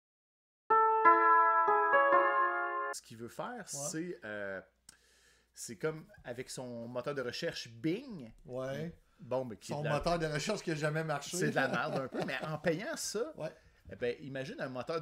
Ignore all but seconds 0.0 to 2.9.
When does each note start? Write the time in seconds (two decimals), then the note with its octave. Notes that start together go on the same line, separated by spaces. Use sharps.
0.70 A4
1.05 E4
1.67 G#4
1.93 C#5
2.12 F4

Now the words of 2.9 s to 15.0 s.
ce qu'il veut faire, c'est. euh, c'est comme avec son moteur de recherche Bing. Ouais. Bon, mais qui Son la- moteur de recherche qui n'a jamais marché. c'est de la merde un peu, mais en payant ça, Ouais. eh ben, imagine un moteur